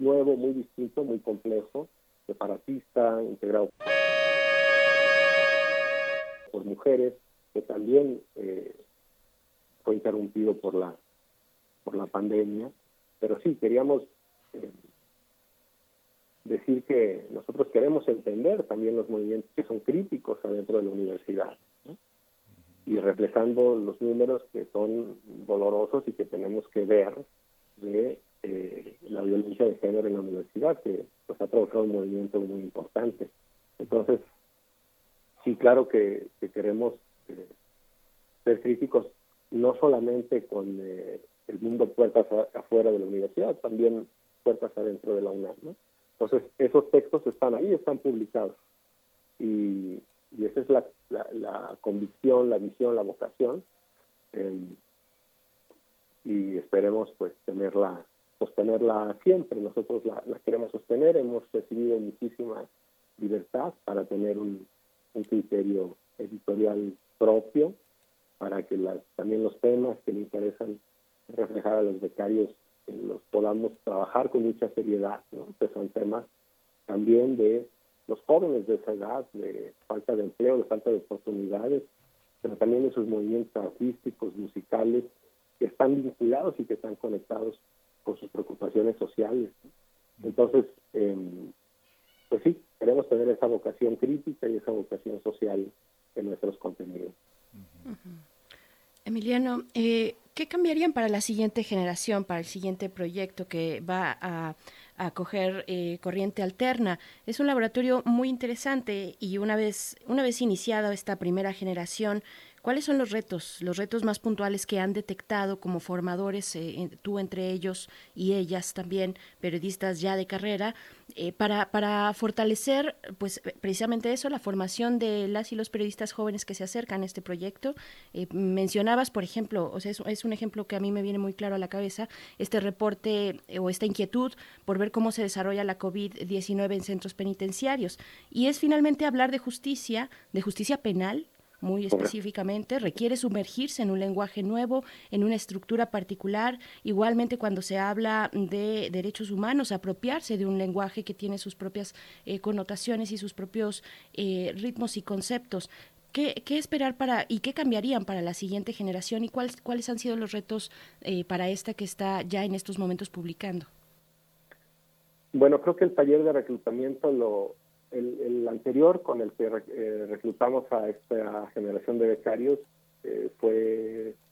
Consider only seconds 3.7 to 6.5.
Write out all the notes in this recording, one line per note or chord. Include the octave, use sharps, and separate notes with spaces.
C#5 D#5